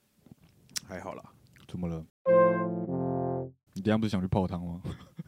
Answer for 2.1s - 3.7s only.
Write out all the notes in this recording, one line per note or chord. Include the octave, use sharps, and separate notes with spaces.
A2 F3 C5
F2 C3 F3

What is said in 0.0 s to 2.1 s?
还好啦，怎么了？